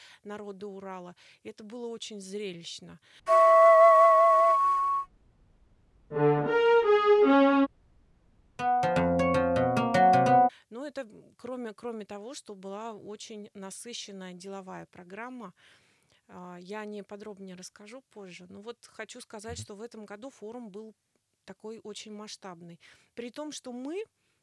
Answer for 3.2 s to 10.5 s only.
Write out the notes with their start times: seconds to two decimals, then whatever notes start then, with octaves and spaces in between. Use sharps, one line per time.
3.28 E5 C#6
6.15 D3
6.47 A#4
6.86 G#4
7.28 C#4
8.59 B3
8.83 F3
8.96 F2
9.19 C#5
9.34 F3
9.56 B2
9.77 A#3
9.94 F#3
10.13 C3
10.26 B3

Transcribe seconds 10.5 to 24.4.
Но это кроме, кроме того, что была очень насыщенная деловая программа, а, я не подробнее расскажу позже. Но вот хочу сказать, что в этом году форум был такой очень масштабный. При том, что мы